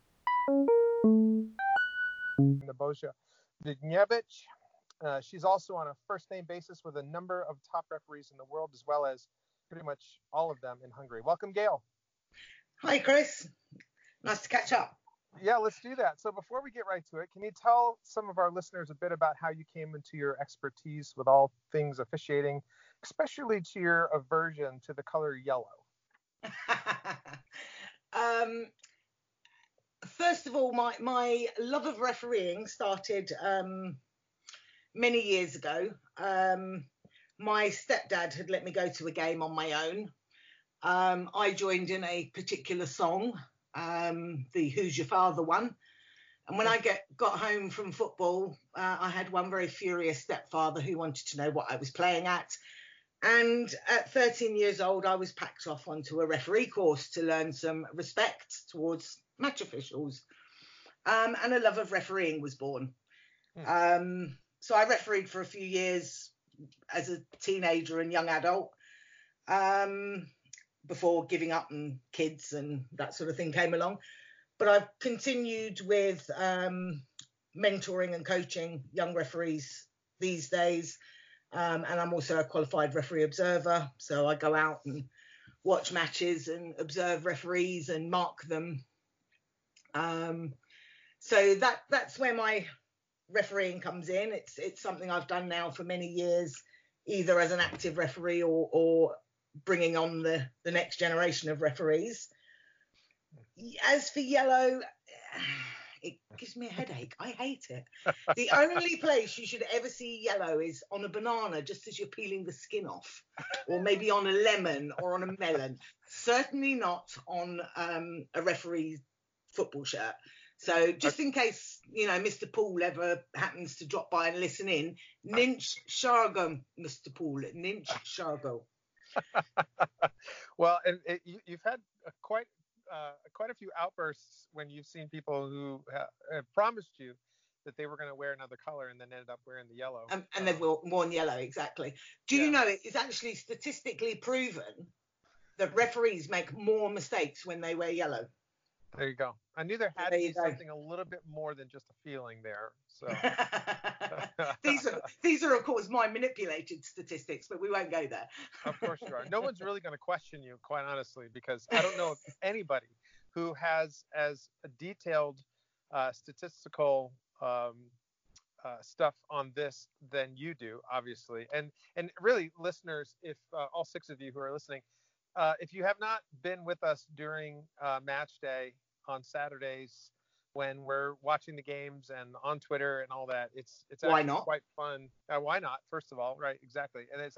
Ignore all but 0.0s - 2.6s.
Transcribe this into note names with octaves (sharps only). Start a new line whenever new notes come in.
B5
C#4
A#4
A3
G5
F#6
C#3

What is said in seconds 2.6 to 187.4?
Nebojsa Vignjevic. Uh, she's also on a first name basis with a number of top referees in the world, as well as pretty much all of them in Hungary. Welcome, Gail. Hi, Chris. Nice to catch up. Yeah, let's do that. So before we get right to it, can you tell some of our listeners a bit about how you came into your expertise with all things officiating, especially to your aversion to the color yellow? um, first of all, my my love of refereeing started um, many years ago. Um, my stepdad had let me go to a game on my own. Um, I joined in a particular song, um, the "Who's Your Father" one. And when I get got home from football, uh, I had one very furious stepfather who wanted to know what I was playing at and at 13 years old, I was packed off onto a referee course to learn some respect towards match officials. Um, and a love of refereeing was born. Hmm. Um, so I refereed for a few years as a teenager and young adult um, before giving up and kids and that sort of thing came along. But I've continued with um, mentoring and coaching young referees these days. Um, and I'm also a qualified referee observer. So I go out and watch matches and observe referees and mark them. Um, so that that's where my refereeing comes in. It's it's something I've done now for many years, either as an active referee or or bringing on the the next generation of referees. As for yellow it gives me a headache. I hate it. The only place you should ever see yellow is on a banana just as you're peeling the skin off, or maybe on a lemon or on a melon. Certainly not on um, a referee's football shirt. So just in case, you know, Mr. Paul ever happens to drop by and listen in, Ninch Shargo, Mr. Paul, Ninch Shargo. well, and it, you, have had quite uh, quite a few outbursts when you've seen people who ha- have promised you that they were going to wear another color and then ended up wearing the yellow. Um, and they've worn yellow, exactly. Do yeah. you know it's actually statistically proven that referees make more mistakes when they wear yellow? There you go. I knew there had to be something a little bit more than just a feeling there. So these are these are of course my manipulated statistics, but we won't go there. of course you are. No one's really going to question you, quite honestly, because I don't know if anybody who has as a detailed uh, statistical um, uh, stuff on this than you do, obviously. And and really, listeners, if uh, all six of you who are listening, uh, if you have not been with us during uh, match day on Saturdays when we're watching the games and on Twitter and all that, it's it's actually why not? quite fun. Uh, why not? First of all, right? Exactly, and it's